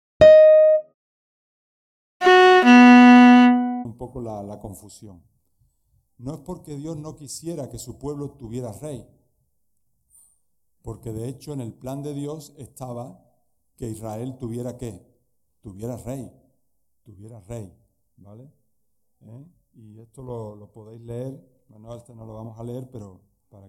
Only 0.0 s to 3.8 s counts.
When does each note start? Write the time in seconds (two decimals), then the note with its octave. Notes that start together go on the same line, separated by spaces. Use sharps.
0.21 D#5
2.23 F#4
2.65 B3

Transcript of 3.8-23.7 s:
un poco la, confusión. No es porque Dios no quisiera que su pueblo tuviera rey, porque de hecho en el plan de Dios estaba que Israel tuviera qué? Tuviera rey, tuviera rey, ¿vale? ¿Eh? Y esto lo, lo, podéis leer, bueno, este no lo vamos a leer, pero para